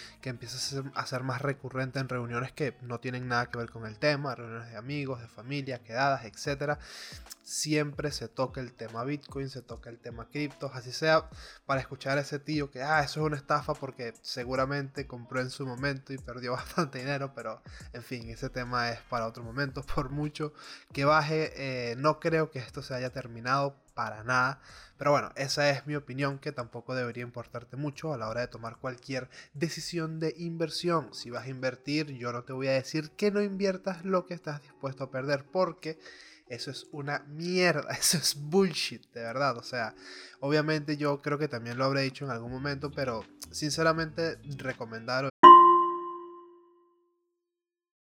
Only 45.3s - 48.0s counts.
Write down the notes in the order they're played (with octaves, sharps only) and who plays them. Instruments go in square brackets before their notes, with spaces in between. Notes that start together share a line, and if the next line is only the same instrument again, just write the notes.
[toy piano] F4 C6